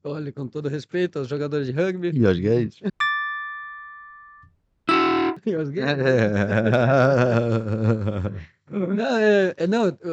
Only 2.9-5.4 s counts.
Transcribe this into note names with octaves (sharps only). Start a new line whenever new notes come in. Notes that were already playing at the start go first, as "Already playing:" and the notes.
D6 A6
E4 F#4 E6